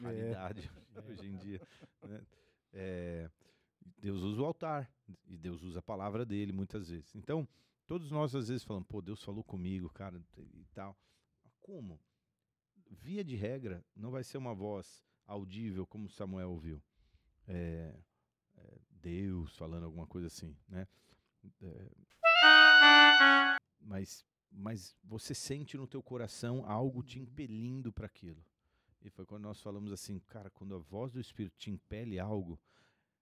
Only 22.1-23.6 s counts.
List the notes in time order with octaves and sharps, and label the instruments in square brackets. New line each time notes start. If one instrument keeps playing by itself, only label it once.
[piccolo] E5
F5
[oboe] D#4 [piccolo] F#5
[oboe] D4
C#4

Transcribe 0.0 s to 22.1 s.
raridade hoje em dia. né? É, Deus usa o altar e Deus usa a palavra dele muitas vezes. Então, todos nós às vezes falamos, pô, Deus falou comigo, cara, e tal. Como? Via de regra, não vai ser uma voz audível como Samuel ouviu. É, é, Deus falando alguma coisa assim, né? É,